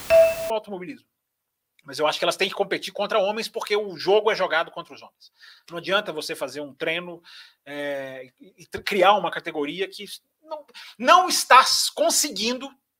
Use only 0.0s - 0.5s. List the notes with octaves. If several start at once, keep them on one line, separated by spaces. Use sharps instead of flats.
E5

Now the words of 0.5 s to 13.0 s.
automobilismo. Mas eu acho que elas têm que competir contra homens porque o jogo é jogado contra os homens. Não adianta você fazer um treino é, e criar uma categoria que não, não está conseguindo.